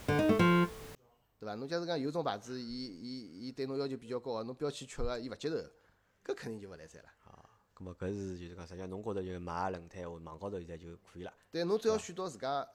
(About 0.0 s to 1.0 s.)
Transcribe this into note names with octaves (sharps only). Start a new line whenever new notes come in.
D3
D#4
A3
F3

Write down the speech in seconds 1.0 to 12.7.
对伐？侬假使讲有种牌子，伊伊伊对侬要求比较高个，侬标签缺个，伊勿接受，搿肯定就勿来三了。咁么搿是就是讲，实际上侬觉着就买轮胎或网高头现在就可以了，对，侬只要选到自家